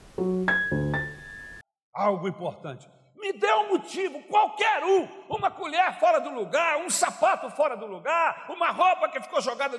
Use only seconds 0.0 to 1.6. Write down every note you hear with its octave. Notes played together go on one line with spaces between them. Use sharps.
F#3
G#6
D2
A6